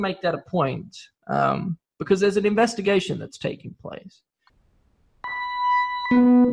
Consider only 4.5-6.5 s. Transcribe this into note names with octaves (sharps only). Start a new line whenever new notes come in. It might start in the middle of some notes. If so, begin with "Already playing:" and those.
B5
B3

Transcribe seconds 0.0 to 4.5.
make that a point um, because there's an investigation that's taking place,